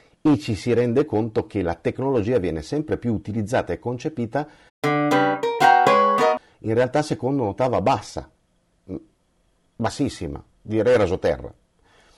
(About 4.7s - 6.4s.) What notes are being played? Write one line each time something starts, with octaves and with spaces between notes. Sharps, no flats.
D3
C#3 G3 B4
A#4
B3 F#4 F5 G5 G#5 A#5
G#3 G#4 B4 C#5
B3 F#4 A#4 D#5